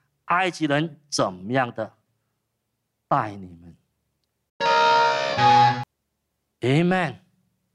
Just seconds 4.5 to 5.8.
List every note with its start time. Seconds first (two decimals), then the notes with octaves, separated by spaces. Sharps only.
4.61 A#4 C#5 D#5
5.38 B2 G#5